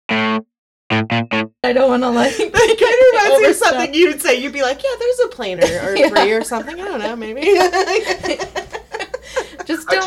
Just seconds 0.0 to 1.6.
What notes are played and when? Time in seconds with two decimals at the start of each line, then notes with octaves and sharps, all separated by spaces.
0.11 A2
0.92 A2
1.12 A#2
1.33 A2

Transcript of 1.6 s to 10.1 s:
I don't want to like. It kind of reminds me of something you'd say. You'd be like, "Yeah, there's a plane or, or Yeah. three or something. I don't know, maybe." Just I don't.